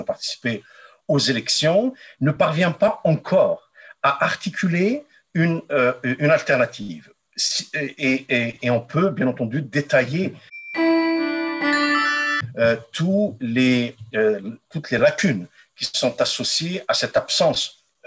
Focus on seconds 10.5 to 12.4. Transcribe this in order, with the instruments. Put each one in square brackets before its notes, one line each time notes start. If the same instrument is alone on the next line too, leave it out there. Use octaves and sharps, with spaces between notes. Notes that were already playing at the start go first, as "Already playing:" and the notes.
Already playing: [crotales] D7
[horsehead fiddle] E4 [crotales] B6
[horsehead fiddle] D4
[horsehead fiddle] D4 [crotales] B6
[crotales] A6
D6
E6
F#6